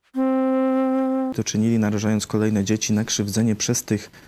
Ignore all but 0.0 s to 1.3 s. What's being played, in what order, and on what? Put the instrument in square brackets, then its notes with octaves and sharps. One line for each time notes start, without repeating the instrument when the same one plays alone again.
[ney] C4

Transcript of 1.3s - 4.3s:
to czynili, narażając kolejne dzieci na krzywdzenie przez tych